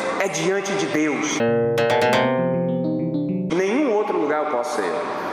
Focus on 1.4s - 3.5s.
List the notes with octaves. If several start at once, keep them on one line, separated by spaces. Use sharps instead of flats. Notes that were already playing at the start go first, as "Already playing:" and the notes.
Already playing: A#2 A#3
C#3
C#3
A#2 F4
B2 G#4
B2
C3 A3
B3
F3
F3
B3
D#4
E3
D4
F#3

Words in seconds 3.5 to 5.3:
Nenhum outro lugar eu posso ser.